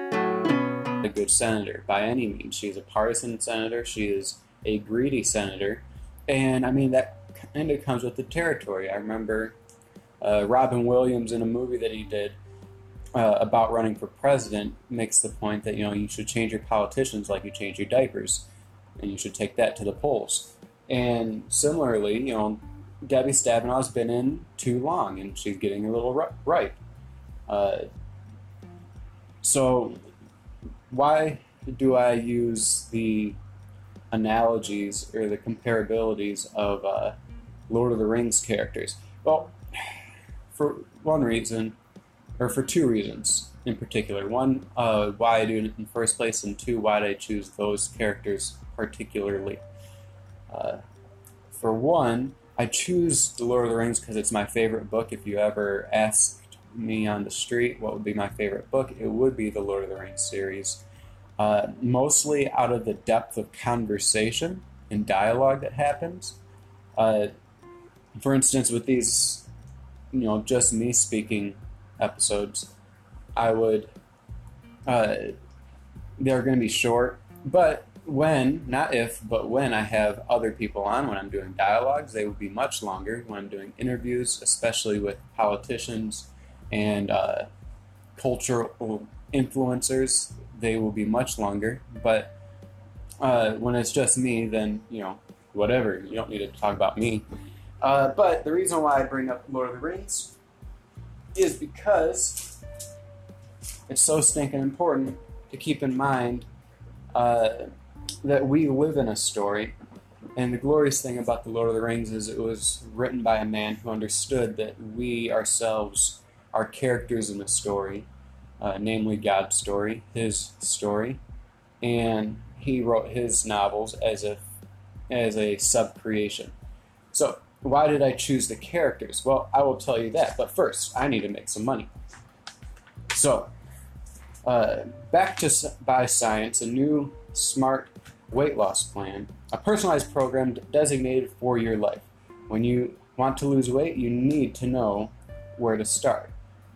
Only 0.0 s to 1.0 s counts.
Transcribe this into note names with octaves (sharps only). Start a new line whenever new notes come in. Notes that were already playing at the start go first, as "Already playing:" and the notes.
Already playing: C#4 F#4
A2 F#3 A3
E4
B2 B3 C#4
B2 B3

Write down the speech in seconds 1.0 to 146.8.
a good senator by any means. She's a partisan senator. She is a greedy senator, and I mean that kind of comes with the territory. I remember uh, Robin Williams in a movie that he did uh, about running for president makes the point that you know you should change your politicians like you change your diapers, and you should take that to the polls. And similarly, you know, Debbie Stabenow's been in too long, and she's getting a little ripe. Uh, so, why do I use the analogies or the comparabilities of uh, Lord of the Rings characters? Well, for one reason, or for two reasons in particular. One, uh, why I do it in the first place, and two, why did I choose those characters particularly. Uh, for one, I choose The Lord of the Rings because it's my favorite book. If you ever asked me on the street what would be my favorite book, it would be the Lord of the Rings series. Uh, mostly out of the depth of conversation and dialogue that happens. Uh, for instance, with these, you know, just me speaking episodes, I would. Uh, they're going to be short, but when, not if, but when I have other people on, when I'm doing dialogues, they will be much longer. When I'm doing interviews, especially with politicians and uh, cultural influencers, they will be much longer. But uh, when it's just me, then, you know, whatever. You don't need to talk about me. Uh, but the reason why I bring up Lord of the Rings is because it's so stinking important to keep in mind uh, that we live in a story. And the glorious thing about The Lord of the Rings is it was written by a man who understood that we ourselves are characters in a story, uh, namely God's story, His story. And he wrote his novels as a, as a sub creation. So, why did I choose the characters? Well, I will tell you that. But first, I need to make some money. So, uh, back to by science, a new smart weight loss plan, a personalized program designated for your life. When you want to lose weight, you need to know where to start